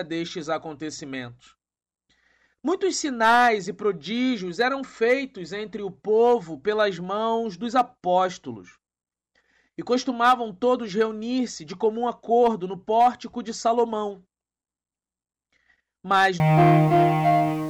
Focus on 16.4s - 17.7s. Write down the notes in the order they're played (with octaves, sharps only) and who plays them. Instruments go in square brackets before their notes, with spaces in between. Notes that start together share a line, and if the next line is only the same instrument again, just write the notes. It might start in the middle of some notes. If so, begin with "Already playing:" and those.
Already playing: [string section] D#3
[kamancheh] F4
[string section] D#3 [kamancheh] F4
[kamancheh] F5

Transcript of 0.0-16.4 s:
destes acontecimentos. Muitos sinais e prodígios eram feitos entre o povo pelas mãos dos apóstolos. E costumavam todos reunir-se de comum acordo no pórtico de Salomão. Mas